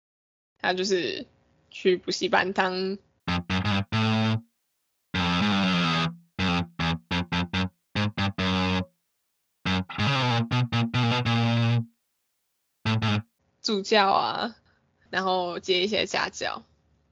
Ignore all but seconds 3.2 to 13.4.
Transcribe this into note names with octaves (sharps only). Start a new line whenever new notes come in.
F2
F#2
G#2
G2
A2
F#2
F2
G#2
G2
F#2
F2
E2
F#2
F2
E2
F2
F2
F#2
G#2
G2
F#2
F#2
G#2
C#3
C3
B2
A#2
B2
A#2
B2
A#2
B2
A#2
A2
A2
G#2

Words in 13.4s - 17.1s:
助教啊，然后接一些家教，